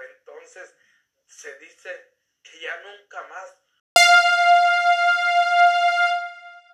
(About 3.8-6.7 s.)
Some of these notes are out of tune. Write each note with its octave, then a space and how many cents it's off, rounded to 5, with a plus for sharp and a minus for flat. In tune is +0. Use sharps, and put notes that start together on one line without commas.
F5 +5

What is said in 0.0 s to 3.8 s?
Entonces se dice que ya nunca más